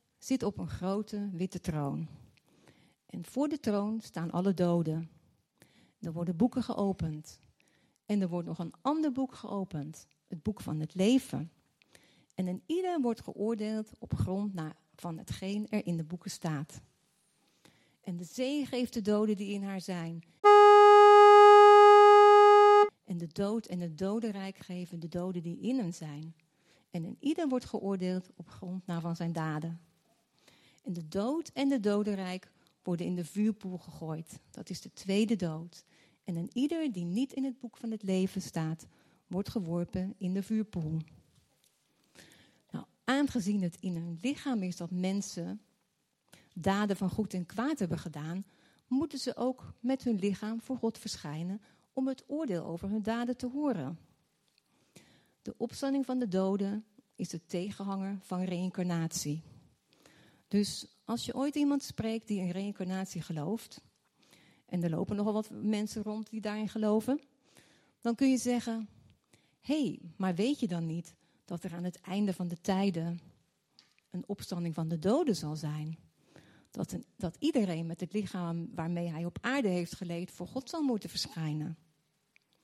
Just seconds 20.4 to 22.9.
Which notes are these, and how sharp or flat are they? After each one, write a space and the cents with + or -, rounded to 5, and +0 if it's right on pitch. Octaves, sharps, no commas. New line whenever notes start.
G#4 -10